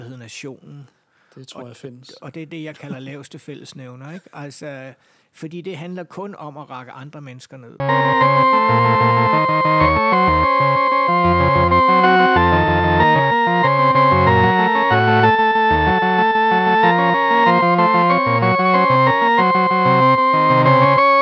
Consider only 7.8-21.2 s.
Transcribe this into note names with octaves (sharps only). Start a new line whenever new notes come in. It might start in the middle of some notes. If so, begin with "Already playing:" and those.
Already playing: C#3
C4 A#4 A#5
C4
C#3 C5 C6
C4
A3
A#2
A3
A#2
A3
D#3
D#3
D#3
D#2 C#5 C#6
A3
F#3 C5 C6
D#2
C#4
C#3
C#4
C#4
F3
F2
C#3
F2
C4 C5 C6
F#3
C4 F#4 F#5
C4
F2 A4 A5
D#3
F2
D#3
A#3 A#4 A#5
C#3
A#3
F3
C#3 C5 C6
C4
C#3 C5 C6
F#2
A#2 A#4 A#5
F#3
A3
C#4
A2 F#4 F#5
A3
A3 A4 A5
A3
A3
D#2
F#3
F#3
A3
A3
F#3
A3
F3 A#4 A#5
C#4
C#4
A#3
F3 C5 C6
F3
A3 C5 C6
F3
C4 C#5 C#6
A#2
F#3 C#5 C#6
F#3
C#6
C#4 C5 C6
C3
C#4 A#4 A#5
A#3
F#3 C5 C6
F#3
F#3
C3
C4
C4
D#3
C3
C#3 C5 C6
C#4
C#4 C#5 C#6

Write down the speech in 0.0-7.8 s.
der hed Nationen. det tror jeg findes. Og det er det, jeg kalder laveste fællesnævner. Ikke? Altså, fordi det handler kun om at række andre mennesker ned.